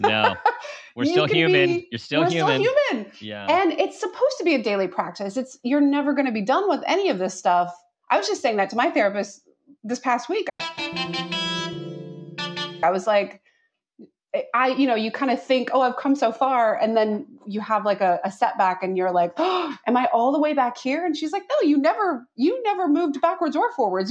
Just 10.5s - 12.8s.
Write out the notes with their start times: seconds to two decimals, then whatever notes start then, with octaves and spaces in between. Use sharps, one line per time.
10.61 E4
10.79 D4 E4
10.93 F3 C4
11.05 E3
11.14 C4
11.19 F3
11.32 G3 E4
11.46 F3
11.59 E3
11.72 D3
12.39 F3 D4
12.57 D4